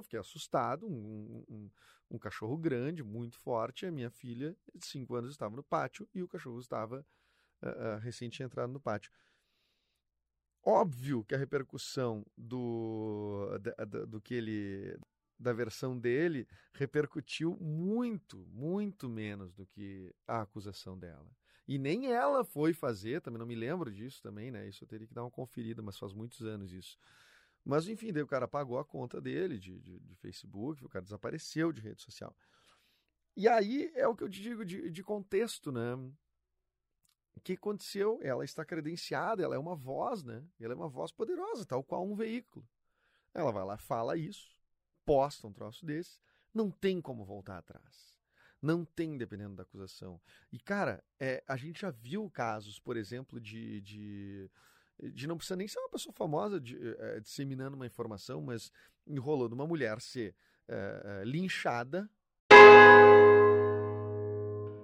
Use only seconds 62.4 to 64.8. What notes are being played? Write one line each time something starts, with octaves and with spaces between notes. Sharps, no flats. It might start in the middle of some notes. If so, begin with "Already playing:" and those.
G#2 B3 G#4 C5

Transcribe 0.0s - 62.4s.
Eu fiquei assustado. Um, um, um, cachorro grande, muito forte. A minha filha, de 5 anos, estava no pátio e o cachorro estava uh, uh, recente entrado no pátio. Óbvio que a repercussão do, do, do que ele da versão dele repercutiu muito, muito menos do que a acusação dela. E nem ela foi fazer, também não me lembro disso também, né? Isso eu teria que dar uma conferida, mas faz muitos anos isso. Mas enfim, daí o cara pagou a conta dele de, de, de Facebook, o cara desapareceu de rede social. E aí é o que eu te digo de, de contexto, né? O que aconteceu? Ela está credenciada, ela é uma voz, né? Ela é uma voz poderosa, tal qual um veículo. Ela vai lá, fala isso, posta um troço desse, não tem como voltar atrás. Não tem, dependendo da acusação. E, cara, é, a gente já viu casos, por exemplo, de, de, de não precisa nem ser uma pessoa famosa de, é, disseminando uma informação, mas enrolando uma mulher ser é, é linchada.